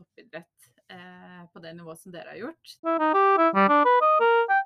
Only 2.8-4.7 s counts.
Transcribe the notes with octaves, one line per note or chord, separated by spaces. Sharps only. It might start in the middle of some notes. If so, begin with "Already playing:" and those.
E4
D#4
G4
E4
G3
D4
B4
D#5
A#4
G5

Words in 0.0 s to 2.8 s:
toppidrett eh, på det nivået som dere har gjort.